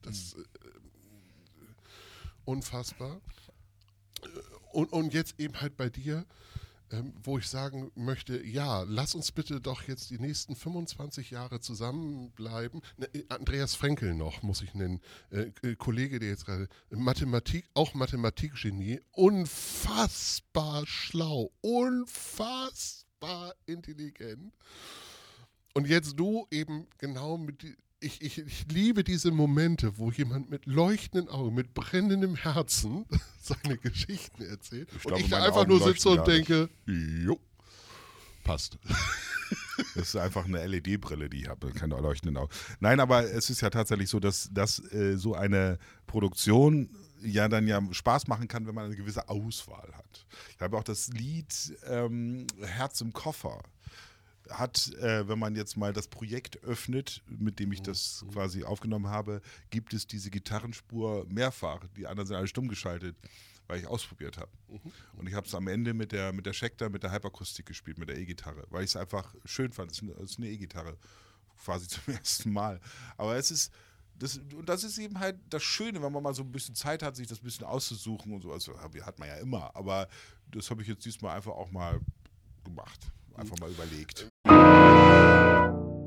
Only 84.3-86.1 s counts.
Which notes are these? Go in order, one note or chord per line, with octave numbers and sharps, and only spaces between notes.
F2 A#2 D3 D#4 B4 D#6